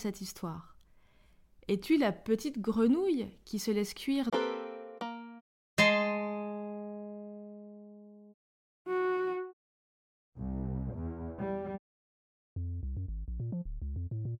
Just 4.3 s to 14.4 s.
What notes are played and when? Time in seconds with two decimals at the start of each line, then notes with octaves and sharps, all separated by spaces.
4.33 A#3 C4 G4 A4 B4
5.01 A#3
5.78 G#3 A5 C6
8.88 F#4
10.38 C2
10.95 E2
11.41 G3
12.56 F2
12.83 C2
12.97 F#2
13.08 G#1
13.28 A#1
13.40 A#2
13.52 F3
13.65 D1
13.82 C#2
13.96 F2
14.11 A2
14.25 A#2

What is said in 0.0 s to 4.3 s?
cette histoire? Es-tu la petite grenouille qui se laisse cuire